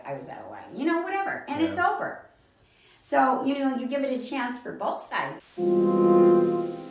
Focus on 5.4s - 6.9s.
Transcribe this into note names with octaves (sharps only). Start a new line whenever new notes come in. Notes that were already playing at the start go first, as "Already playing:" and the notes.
B2 E3 G3 G#3 C4 F4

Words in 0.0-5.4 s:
I was out of line. You know, whatever. And it's over. So, you know, you give it a chance for both sides.